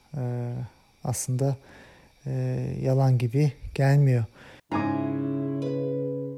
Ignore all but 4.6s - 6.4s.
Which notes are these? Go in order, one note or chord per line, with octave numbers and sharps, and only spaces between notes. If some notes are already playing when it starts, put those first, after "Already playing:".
G#2 C#3 C#4 E4 G#5 A#5 D6
B4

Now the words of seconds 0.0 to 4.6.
e, aslında e, yalan gibi gelmiyor.